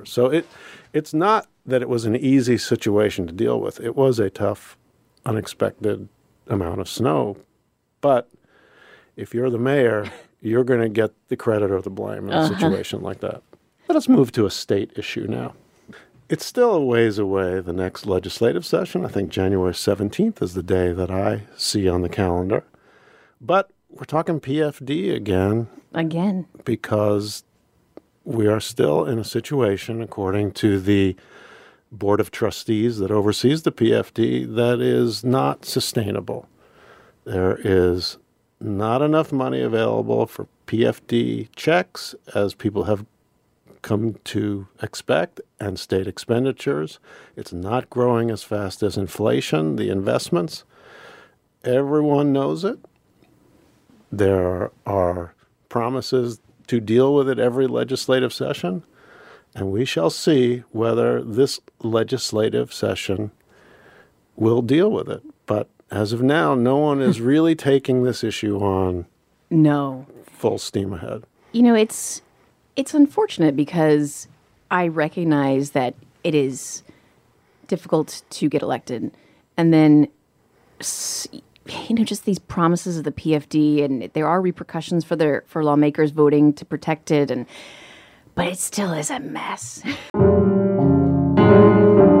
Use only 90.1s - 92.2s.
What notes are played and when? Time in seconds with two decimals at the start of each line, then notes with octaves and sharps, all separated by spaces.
90.14 G#3
90.19 A#2 F#3 G3
90.78 F2 C#3 F3
91.37 A2 F#3 G#3
91.49 G3
91.62 G#3
91.97 D3 F3 G3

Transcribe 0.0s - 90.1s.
So it it's not that it was an easy situation to deal with. It was a tough, unexpected amount of snow. But if you're the mayor, you're going to get the credit or the blame in a uh-huh. situation like that. Let us move to a state issue now. It's still a ways away, the next legislative session. I think January 17th is the day that I see on the calendar. But we're talking PFD again Again, because we are still in a situation, according to the Board of Trustees that oversees the PFD, that is not sustainable. There is not enough money available for PFD checks, as people have come to expect, and state expenditures. It's not growing as fast as inflation, the investments. Everyone knows it. There are promises to deal with it every legislative session, and we shall see whether this legislative session will deal with it. But as of now, no one is really taking this issue on no. full steam ahead. You know, it's it's unfortunate because I recognize that it is difficult to get elected, and then you know just these promises of the PFD, and there are repercussions for their for lawmakers voting to protect it, and but it still is a mess.